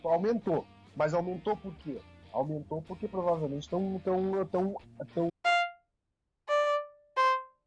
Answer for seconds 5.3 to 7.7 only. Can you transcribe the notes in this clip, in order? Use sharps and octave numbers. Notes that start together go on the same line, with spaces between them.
F5
D5
C5